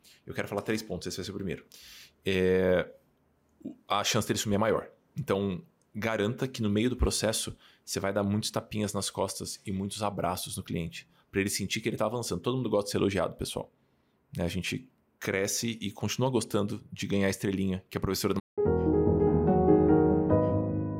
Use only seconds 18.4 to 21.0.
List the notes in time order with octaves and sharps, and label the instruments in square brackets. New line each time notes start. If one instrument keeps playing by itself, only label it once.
[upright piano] G#4
E1 F#4 A#4
D#3
G#4
E1
G#4
D#2
F#3 F#4
D#3 G#4
D#3 F#4 A#4
F#3
G#1 B4 D#5
G#1
G#1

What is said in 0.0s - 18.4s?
eu quero falar três pontos, esse vai ser o primeiro. É, a chance dele sumir é maior. Então, garanta que no meio do processo você vai dar muitos tapinhas nas costas e muitos abraços no cliente, para ele sentir que ele está avançando. Todo mundo gosta de ser elogiado, pessoal. Né, a gente cresce e continua gostando de ganhar a estrelinha que a professora do